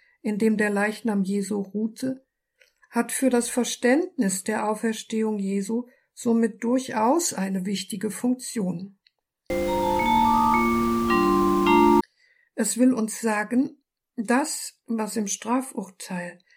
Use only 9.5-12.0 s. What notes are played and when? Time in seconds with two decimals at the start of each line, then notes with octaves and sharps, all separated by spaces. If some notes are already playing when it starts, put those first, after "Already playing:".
Already playing: G3 D4 F4 C5
9.68 A#5
9.82 A5
9.96 A#3 D#4 A#5
10.06 A5
10.15 A#5
10.25 D6
10.34 D#6
10.44 D6
10.52 A#3 F4
11.09 G3 D4 F4 C6
11.23 C6
11.66 A3 D4 F4 A#5